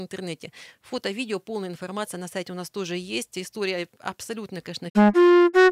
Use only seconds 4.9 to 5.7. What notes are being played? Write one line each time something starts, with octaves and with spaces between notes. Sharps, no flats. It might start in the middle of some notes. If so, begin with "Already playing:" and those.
G#3
F4
F#4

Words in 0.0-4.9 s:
интернете. Фото, видео, полная информация на сайте у нас тоже есть. История абсолютно, конечно,